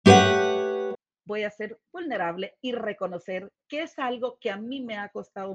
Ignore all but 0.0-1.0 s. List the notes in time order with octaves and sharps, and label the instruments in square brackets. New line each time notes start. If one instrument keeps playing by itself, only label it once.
[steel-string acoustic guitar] A3 G4 B4 C#5 F#5